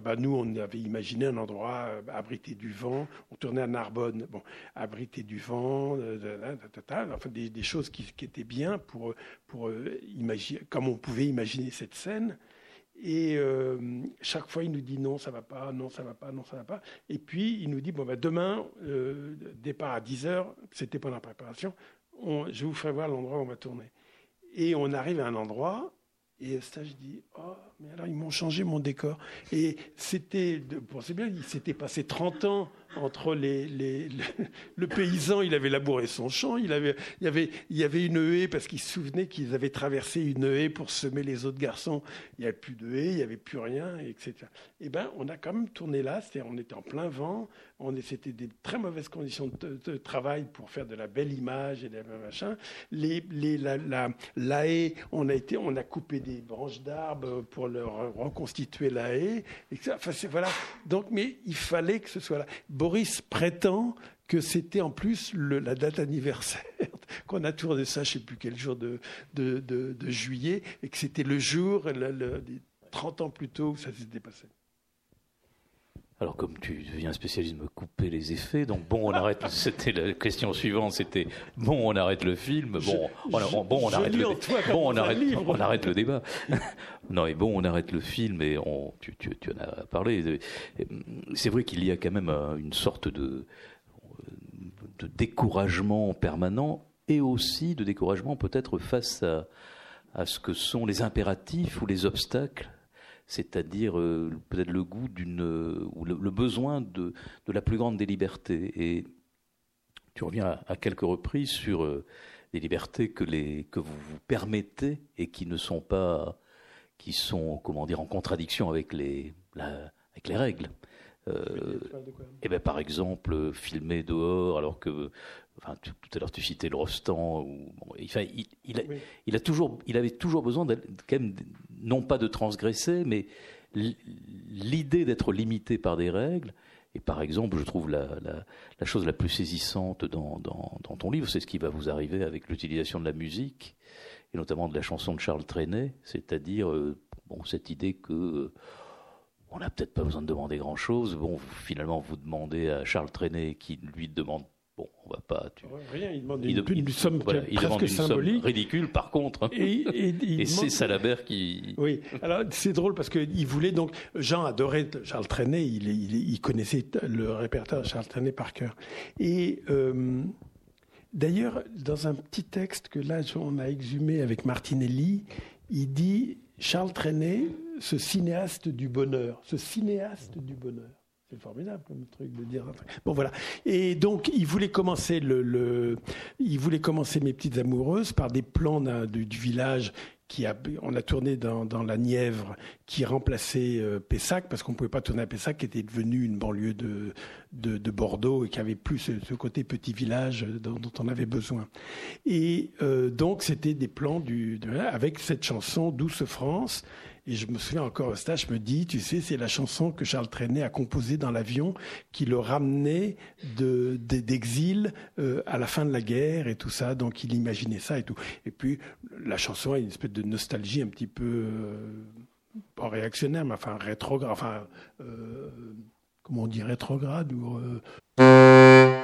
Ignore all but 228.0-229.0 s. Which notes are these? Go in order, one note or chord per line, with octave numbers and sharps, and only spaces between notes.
C3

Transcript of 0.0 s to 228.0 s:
Bah, nous, on avait imaginé un endroit euh, abrité du vent. On tournait à Narbonne, bon, abrité du vent, euh, enfin des, des choses qui, étaient bien pour, pour euh, imaginer, comme on pouvait imaginer cette scène. Et euh, chaque fois, il nous dit non, ça va pas, non, ça va pas, non, ça va pas. Et puis, il nous dit bon, bah, demain, euh, départ à 10 heures, c'était pendant la préparation, je vous ferai voir l'endroit où on va tourner. Et on arrive à un endroit, et ça, je dis, oh, mais alors ils m'ont changé mon décor. Et c'était, pensez bien, il s'était passé 30 ans entre les, les, le, paysan, il avait labouré son champ, il avait, il y avait, il y avait une haie parce qu'il se souvenait qu'ils avaient traversé une haie pour semer les autres garçons. Il n'y avait plus de haie, il n'y avait plus rien, etc. Eh ben, on a quand même tourné là, c'est-à-dire on était en plein vent, c'était des très mauvaises conditions de, travail pour faire de la belle image et des machins. Les, les, la, la, la haie, on a été, on a coupé des branches d'arbres pour leur reconstituer la haie. Et enfin, voilà. Donc, mais il fallait que ce soit là. Boris prétend que c'était en plus la date anniversaire, qu'on a tourné ça, je ne sais plus quel jour de juillet, et que c'était le jour, le, le, 30 ans plus tôt, où ça s'était passé. Alors, comme tu deviens spécialiste, me couper les effets. Donc, bon, on arrête. C'était la question suivante. C'était bon, on arrête le film. Bon, on, bon, on arrête le. Bon, on arrête. On arrête le débat. non, et bon, on arrête le film et on. Tu, tu, tu en as parlé. C'est vrai qu'il y a quand même euh, une sorte de de découragement permanent et aussi de découragement peut-être face à à ce que sont les impératifs ou les obstacles c'est-à-dire euh, peut-être le goût d'une euh, ou le, besoin de, la plus grande des libertés. Et tu reviens à, quelques reprises sur euh, les libertés que vous vous permettez et qui ne sont pas qui sont comment dire en contradiction avec les règles. Euh, et ben par exemple filmer dehors alors que enfin tout, à l'heure tu citais le Rostand ou bon, enfin, il, il, a, il a toujours il avait toujours besoin de, quand même non pas de transgresser mais l'idée d'être limité par des règles. Et par exemple je trouve la, la, la chose la plus saisissante dans, dans, dans ton livre c'est ce qui va vous arriver avec l'utilisation de la musique et notamment de la chanson de Charles Trenet c'est-à-dire euh, bon cette idée que on n'a peut-être pas besoin de demander grand-chose. Bon, finalement, vous demandez à Charles Trenet qui lui demande Bon, on va pas. Tu... Rien, il demande une, il, une somme voilà, il une symbolique. Somme ridicule, par contre. Hein. Et, et, et c'est Salabert qui. Oui. Alors c'est drôle parce que il voulait donc Jean adorait Charles Trenet. Il, il, il connaissait le répertoire de Charles Trenet par cœur. Et euh, d'ailleurs, dans un petit texte que là on a exhumé avec Martinelli, il dit Charles Trenet, ce cinéaste du bonheur, ce cinéaste du bonheur. C'est formidable comme truc de dire. Bon voilà. Et donc il voulait commencer le, il voulait commencer mes petites amoureuses par des plans du, du, village qui a, on a tourné dans, dans la Nièvre, qui remplaçait euh, Pessac, parce qu'on pouvait pas tourner à Pessac, qui était devenu une banlieue de, de, de Bordeaux et qui avait plus ce, côté petit village dont, on avait besoin. Et euh, donc c'était des plans du, avec cette chanson Douce France et je me souviens encore je me dis, tu sais, c'est la chanson que Charles Trenet a composée dans l'avion qui le ramenait de, d'exil euh, à la fin de la guerre et tout ça. Donc il imaginait ça et tout. Et puis la chanson a une espèce de nostalgie un petit peu euh, pas réactionnaire, mais enfin rétrograde, enfin euh, comment on dit rétrograde ou euh,